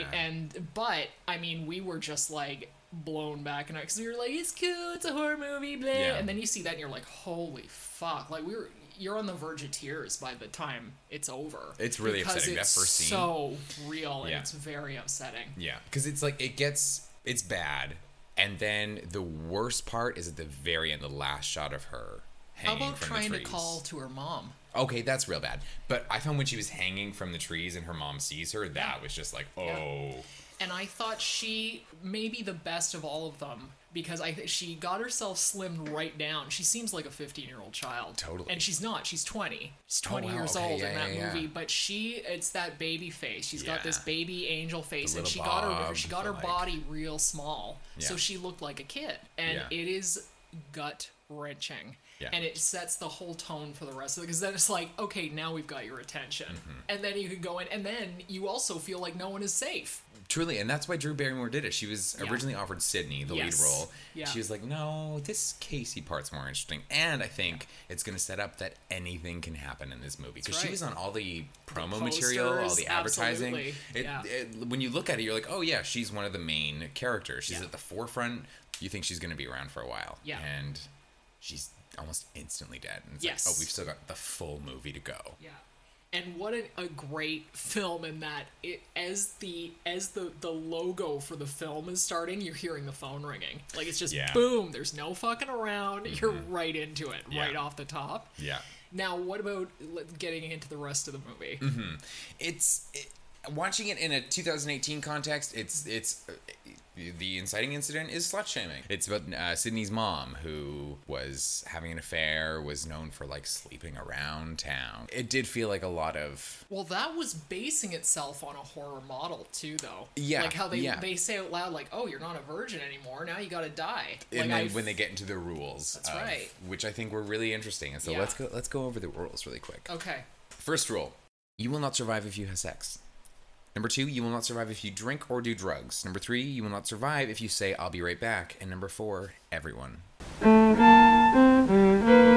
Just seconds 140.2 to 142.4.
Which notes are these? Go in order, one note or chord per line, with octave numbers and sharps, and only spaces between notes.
A3
A#3 A5
C4
G3
A#3 B4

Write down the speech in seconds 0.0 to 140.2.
yeah. And but I mean, we were just like blown back and because we were like, it's cool, it's a horror movie, blah. Yeah. And then you see that and you're like, holy fuck! Like we were, you're on the verge of tears by the time it's over. It's really because upsetting, that It's first scene. so real and Yeah. it's very upsetting. Yeah, because it's like it gets it's bad, and then the worst part is at the very end, the last shot of her How about trying to call to her mom? Okay, that's real bad. But I found when she was hanging from the trees and her mom sees her, that was just like, oh, and I thought she may be the best of all of them because I she got herself slimmed right down. She seems like a 15 year old child. Totally. And she's not. She's 20. She's 20 wow, years okay, old yeah, in that yeah, yeah. movie, but she it's that baby face. She's got this baby angel face, and she little got her she got her like- body real small, so she looked like a kid, and Yeah. it is gut wrenching. Yeah. And it sets the whole tone for the rest of it because then it's like, okay, now we've got your attention. Mm-hmm. And then you can go in, and then you also feel like no one is safe. truly, and that's why Drew Barrymore did it. She was Yeah. originally offered Sydney the Yes. lead role. Yeah. She was like, no, this Casey part's more interesting, and I think it's going to set up that anything can happen in this movie because That's she was on all the promo material, all the advertising. It, Yeah. it- when you look at it, you're like, oh yeah, she's one of the main characters. She's Yeah. at the forefront. You think she's going to be around for a while, Yeah. and she's almost instantly dead. And it's Yes. like, oh, we've still got the full movie to go. Yeah. And what a, a great film in that it as the as the the logo for the film is starting, you're hearing the phone ringing. Like it's just Yeah. boom, there's no fucking around. You're right into it, Yeah. right off the top. Yeah. Now, what about getting into the rest of the movie? Mm-hmm. it's it, watching it in a 2018 context it's it's the inciting incident is slut shaming it's about uh, sydney's mom who was having an affair was known for like sleeping around town it did feel like a lot of Well, that was basing itself on a horror model too, though. Yeah, Like how they yeah. they say out loud, like, "Oh, you're not a virgin anymore. Now you got to die." and like then when they get into the rules That's of- right. which i think were really interesting and so Yeah. let's go let's go over the rules really quick Okay. First rule you will not survive if you have sex. Number two, you will not survive if you drink or do drugs. Number three, you will not survive if you say, I'll be right back. And number four, everyone